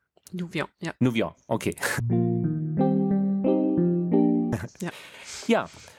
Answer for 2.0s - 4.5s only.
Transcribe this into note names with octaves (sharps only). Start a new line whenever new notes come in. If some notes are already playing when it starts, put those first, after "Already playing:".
Already playing: A#2
F3 A#3 F4
D#3
G3 C4 G4
G3
C4 D#4 G4
F3
A#3 D4 G4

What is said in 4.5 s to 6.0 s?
yeah. Yeah.